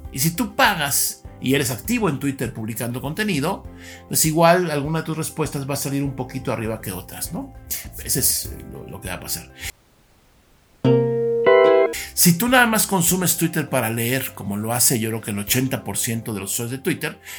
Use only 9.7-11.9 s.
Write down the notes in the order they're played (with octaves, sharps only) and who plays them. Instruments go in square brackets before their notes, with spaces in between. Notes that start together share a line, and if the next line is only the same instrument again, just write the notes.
[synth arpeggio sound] C3 [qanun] A#3 A#4
[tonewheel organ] G4 E5 C6 [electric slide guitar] B4
[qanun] E4 F#5 G#5